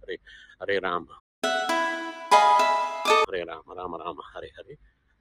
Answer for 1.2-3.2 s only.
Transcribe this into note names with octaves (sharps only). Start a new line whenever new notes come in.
E5 F#5
E4
D#5 F5 G#5 B5
E5
A4 D#5 D6